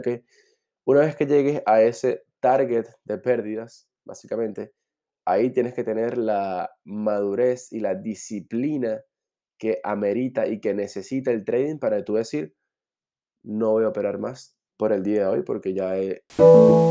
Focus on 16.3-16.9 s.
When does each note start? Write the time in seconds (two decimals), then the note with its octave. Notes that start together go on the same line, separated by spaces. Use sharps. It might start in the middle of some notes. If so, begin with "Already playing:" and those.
16.39 E3 B4 D5
16.54 A3
16.68 E3